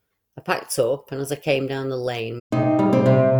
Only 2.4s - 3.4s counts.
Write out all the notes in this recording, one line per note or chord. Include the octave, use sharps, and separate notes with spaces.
C3 D#4
G3
C4
C3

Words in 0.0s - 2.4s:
I packed up, and as I came down the lane,